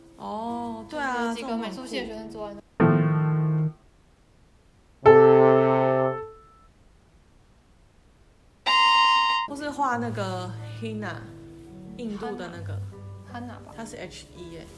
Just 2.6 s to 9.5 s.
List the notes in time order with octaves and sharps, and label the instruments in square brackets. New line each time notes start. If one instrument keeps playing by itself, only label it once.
[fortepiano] A2 F3 A3 [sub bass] D#3
[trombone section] C3 [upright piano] A4
[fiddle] A#5 C6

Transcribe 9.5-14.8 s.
或是画那个 Hina，印度的那个 它是 H E 耶。